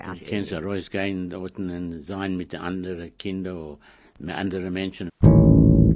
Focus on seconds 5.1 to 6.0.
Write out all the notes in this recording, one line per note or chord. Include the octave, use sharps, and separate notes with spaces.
D#1 A1 D#3 C#4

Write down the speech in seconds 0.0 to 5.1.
out. Ich kann so rausgehen dort und sein mit anderen Kindern oder mit anderen Menschen